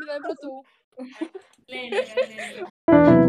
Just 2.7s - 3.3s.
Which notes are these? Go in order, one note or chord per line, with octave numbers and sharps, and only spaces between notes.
E4
E2 D4
C3 F#3 B3 E4 F#4